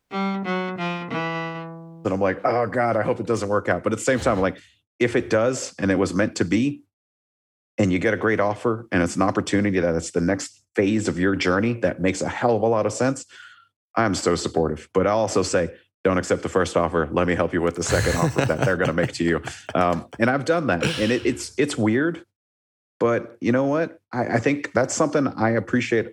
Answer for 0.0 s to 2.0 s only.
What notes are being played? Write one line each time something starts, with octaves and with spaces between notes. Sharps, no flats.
G3
F#3
F3
E3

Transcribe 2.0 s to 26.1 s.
And I'm like, oh God, I hope it doesn't work out. But at the same time, I'm like, if it does and it was meant to be, and you get a great offer and it's an opportunity that it's the next phase of your journey that makes a hell of a lot of sense, I'm so supportive. But I'll also say, don't accept the first offer. Let me help you with the second offer that they're going to make to you. Um, and I've done that, and it, it's it's weird, but you know what? I, I, think that's something I appreciate.